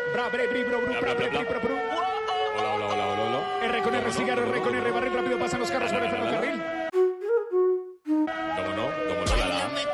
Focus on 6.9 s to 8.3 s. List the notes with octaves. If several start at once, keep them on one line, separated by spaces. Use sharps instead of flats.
F#4
G#4
A#4
G#4
F#4
D#4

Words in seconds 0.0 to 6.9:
Bra, bre, bri, bro, bru, bra, bre, bri, bro, bru. Hola, hola, hola, hola, hola. R con R, cigarro, R con R, barril rápido, pasan los carros por el ferrocarril.